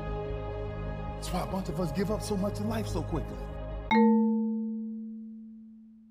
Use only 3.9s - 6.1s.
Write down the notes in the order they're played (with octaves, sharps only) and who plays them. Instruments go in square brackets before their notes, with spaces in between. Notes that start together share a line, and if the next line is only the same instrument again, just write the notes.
[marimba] A3 A#4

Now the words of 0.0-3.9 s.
That's why a bunch of us give up so much in life so quickly.